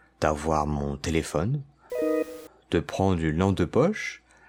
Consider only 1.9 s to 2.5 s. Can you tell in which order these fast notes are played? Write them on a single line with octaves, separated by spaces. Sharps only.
B4 D#5 A#4 D#4